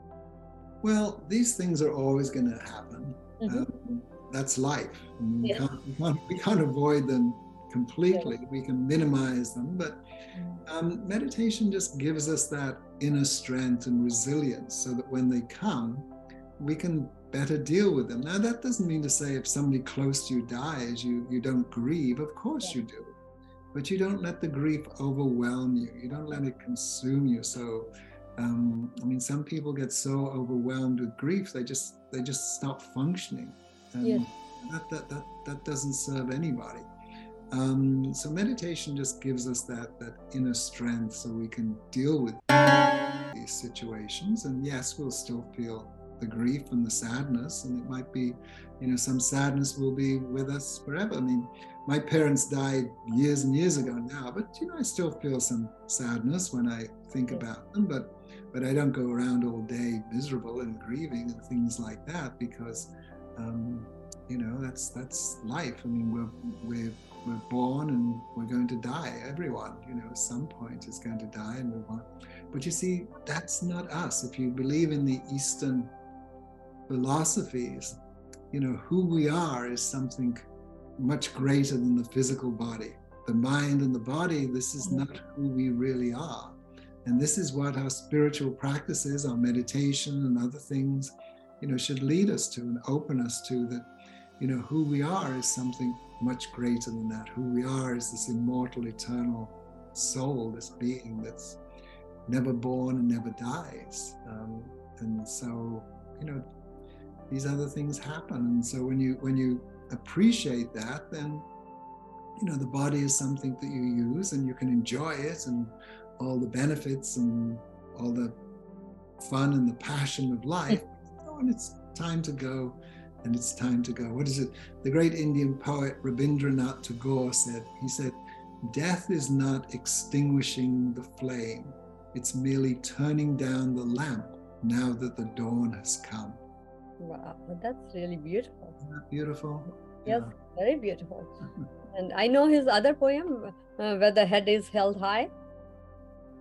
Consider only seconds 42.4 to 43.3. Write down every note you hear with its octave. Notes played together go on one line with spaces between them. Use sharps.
C#3 D4
C#4